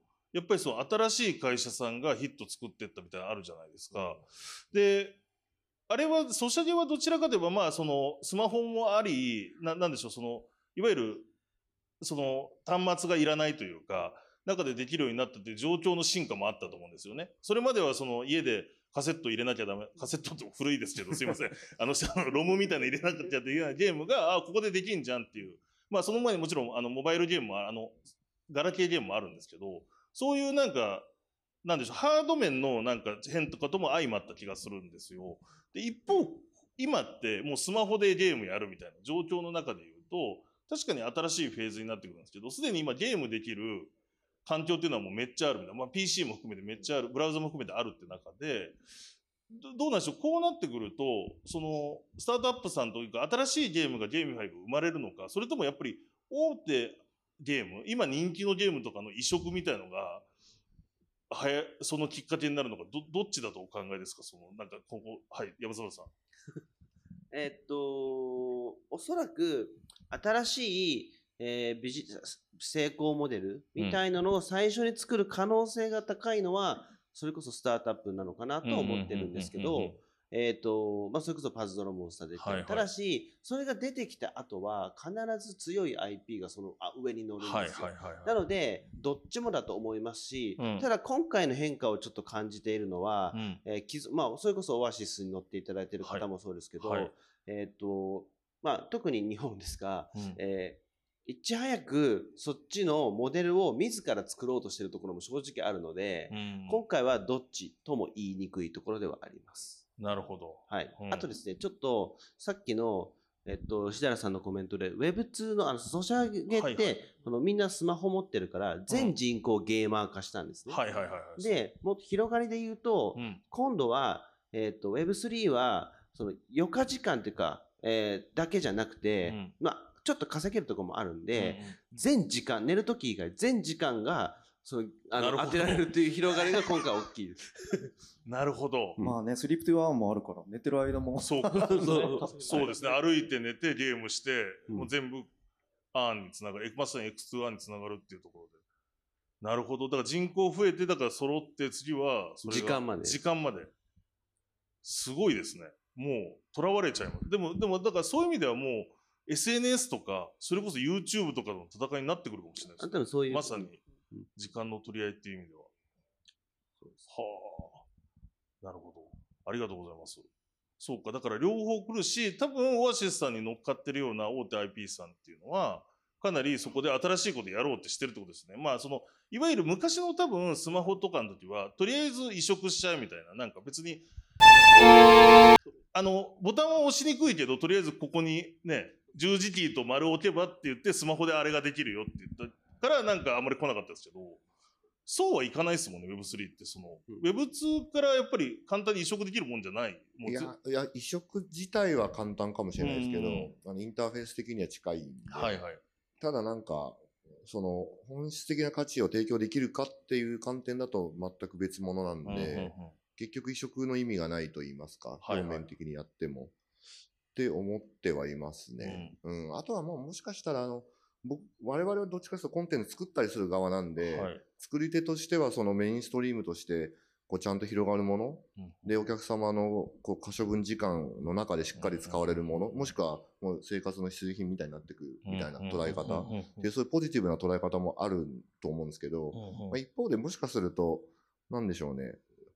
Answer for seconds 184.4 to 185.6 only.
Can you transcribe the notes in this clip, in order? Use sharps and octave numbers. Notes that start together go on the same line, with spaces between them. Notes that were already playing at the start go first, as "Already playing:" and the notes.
Already playing: A5
A#3 F4 A4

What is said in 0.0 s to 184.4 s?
やっぱりその新しい会社さんがヒット作ってったみたいなのあるじゃないですか。で、あれは、ソシャゲはどちらかといえば、まあ、その、スマホもあり、な、なんでしょう、その、いわゆる、その、端末がいらないというか、中でできるようになったっていう状況の進化もあったと思うんですよね。それまでは、その、家でカセット入れなきゃダメ、カセットって古いですけど、すいません。あの、あのロムみたいな入れなきゃいけなゲームが、あ、ここでできんじゃんっていう。まあ、その前にもちろん、あの、モバイルゲームも、あの、ガラケーゲームもあるんですけど、そういうなんか、なんでしょう、ハード面のなんか変とかとも相まった気がするんですよ。で、一方、今ってもうスマホでゲームやるみたいな状況の中で言うと、確かに新しいフェーズになってくるんですけど、すでに今ゲームできる環境っていうのはもうめっちゃあるみたいな。まあ PC も含めてめっちゃある、ブラウザも含めてあるって中で、どうなんでしょう？こうなってくると、その、スタートアップさんというか、新しいゲームがゲームファイが生まれるのか、それともやっぱり大手ゲーム、今人気のゲームとかの移植みたいのが、はや、そのきっかけになるのか、ど、どっちだとお考えですか？その、なんか、ここ、はい、山沢さん。えっと、おそらく、新しい、えービジ、成功モデルみたいなのを最初に作る可能性が高いのは、それこそスタートアップなのかなと思ってるんですけど、えっと、まあ、それこそパズドラモンスター出て、はい。はいただし、それが出てきた後は、必ず強い IP がそのあ上に乗るんですよ。はいはいはい。なので、どっちもだと思いますし、うん。ただ今回の変化をちょっと感じているのは、うん。えーまあ、それこそオアシスに乗っていただいている方もそうですけど、はい。はい。えっ、と、まあ、特に日本ですが、うん。えーいち早くそっちのモデルを自ら作ろうとしているところも正直あるので、うん今回はどっちとも言いにくいところではあります。なるほど。はい。うんあとですね、ちょっと、さっきの、えっと、石原さんのコメントで、Web2 のあの、ソシャゲって、はいはいこのみんなスマホ持ってるから、全人口ゲーマー化したんですね。はいはいはいはい。、で、もっと広がりで言うと、うん。今度は、えっ、と、Web3 は、その、余暇時間っていうか、えーだけじゃなくて、うんまあ、ちょっと稼げるところもあるんで、うん全時間、寝るとき以外、全時間が、その、あの、当てられるという広がりが今回大きいです。なるほど。まあね、スリープトゥアワーもあるから、寝てる間も。そうか。そう そうですね。歩いて寝てゲームして、うんもう全部、アーンにつながる。まさに X2 アーンにつながるっていうところで。なるほど。だから人口増えて、だから揃って次は、時間まで時間まで。すごいですね。もう、囚われちゃいます。でも、でも、だからそういう意味ではもう、SNS とか、それこそ YouTube とかの戦いになってくるかもしれないですあ多分そういう。まさにうん、時間の取り合いっていう意味では。はあ。なるほど。ありがとうございます。そうか。だから両方来るし、多分オアシスさんに乗っかってるような大手 IP さんっていうのは、かなりそこで新しいことやろうってしてるってことですね。まあ、その、いわゆる昔の多分スマホとかの時は、とりあえず移植しちゃうみたいな、なんか別に、